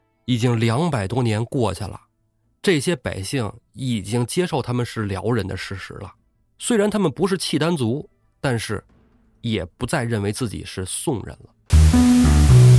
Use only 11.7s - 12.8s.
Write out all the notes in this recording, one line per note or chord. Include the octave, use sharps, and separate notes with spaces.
D#2
B3
D2
B1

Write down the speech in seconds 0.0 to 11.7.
已经两百多年过去了，这些百姓已经接受他们是辽人的事实了。虽然他们不是契丹族，但是也不再认为自己是宋人了。